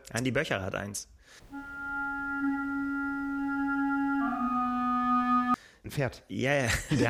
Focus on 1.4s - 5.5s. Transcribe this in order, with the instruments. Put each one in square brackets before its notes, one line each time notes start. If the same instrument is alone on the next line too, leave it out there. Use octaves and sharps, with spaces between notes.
[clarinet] C#4
C#4
A#3
B3